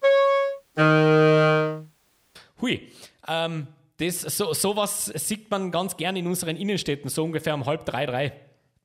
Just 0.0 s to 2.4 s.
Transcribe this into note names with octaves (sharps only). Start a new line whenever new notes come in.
C#5
D#3